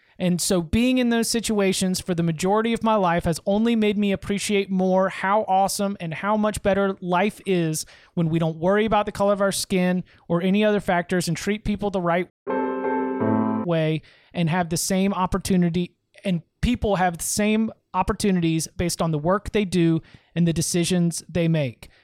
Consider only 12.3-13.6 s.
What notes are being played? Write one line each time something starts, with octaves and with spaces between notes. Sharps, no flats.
G3 C4 A4 C5
G3 C4 A4 C5
A2 A3 C4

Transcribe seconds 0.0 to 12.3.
And so being in those situations for the majority of my life has only made me appreciate more how awesome and how much better life is when we don't worry about the color of our skin or any other factors and treat people the right